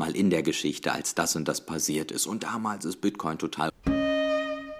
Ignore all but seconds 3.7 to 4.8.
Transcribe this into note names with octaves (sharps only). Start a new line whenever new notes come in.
C#4 D#5